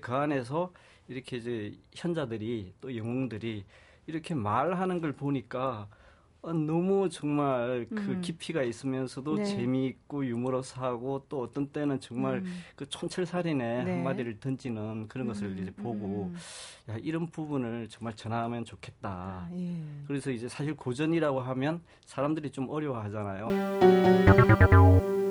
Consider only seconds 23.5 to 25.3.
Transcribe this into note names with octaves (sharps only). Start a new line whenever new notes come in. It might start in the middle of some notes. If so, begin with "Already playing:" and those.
Already playing: G3 G4
F#3 F#4
F#3 F#4
G2 G3 G4
B2
A2
F#2
F#2